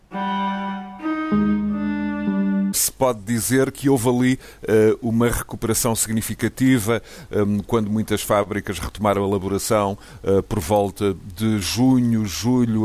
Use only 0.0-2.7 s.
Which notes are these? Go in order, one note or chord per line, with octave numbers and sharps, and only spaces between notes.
G3 F#5
D#4
D#2 G#3
D4
G3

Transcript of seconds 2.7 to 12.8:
se pode dizer que houve ali uma recuperação significativa quando muitas fábricas retomaram a elaboração por volta de junho, julho,